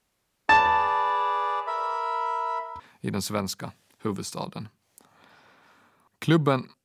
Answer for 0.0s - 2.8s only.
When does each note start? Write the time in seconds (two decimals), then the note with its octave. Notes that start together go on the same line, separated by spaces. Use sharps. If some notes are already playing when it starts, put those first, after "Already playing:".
0.49 G#4 B4 D5 A5
1.67 A#4 E5 B5